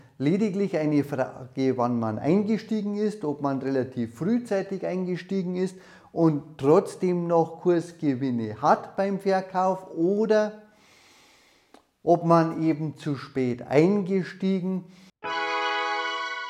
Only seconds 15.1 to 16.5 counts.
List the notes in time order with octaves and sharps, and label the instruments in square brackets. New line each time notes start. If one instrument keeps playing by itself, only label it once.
[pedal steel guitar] E4 B4 [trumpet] G#4 [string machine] B5 C#6 F#6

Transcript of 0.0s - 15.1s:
lediglich eine Frage, wann man eingestiegen ist, ob man relativ frühzeitig eingestiegen ist und trotzdem noch Kursgewinne hat beim Verkauf oder ob man eben zu spät eingestiegen